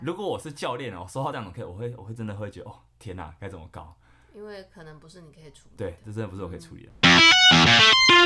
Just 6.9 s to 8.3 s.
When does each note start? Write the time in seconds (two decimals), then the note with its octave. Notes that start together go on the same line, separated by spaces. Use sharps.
7.04 F2
7.18 E4
7.32 F#5
7.51 E2
7.66 A#2
7.79 A3
7.93 C6
8.10 F4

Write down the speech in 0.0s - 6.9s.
如果我是教练哦，我收到这样的 case，我会我会真的会觉得，哦，天哪，该怎么搞？因为可能不是你可以处理。对，这真的不是我可以处理的。